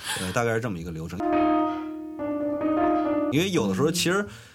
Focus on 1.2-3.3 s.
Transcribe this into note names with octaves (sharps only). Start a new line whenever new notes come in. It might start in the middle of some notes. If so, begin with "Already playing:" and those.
Already playing: D#4 F4
D#4
D4
D4
D4
D#4
F4
D#4
D4